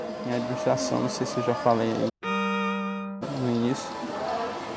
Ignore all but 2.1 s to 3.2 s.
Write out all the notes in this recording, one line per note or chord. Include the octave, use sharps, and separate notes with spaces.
G3 A#4 D#6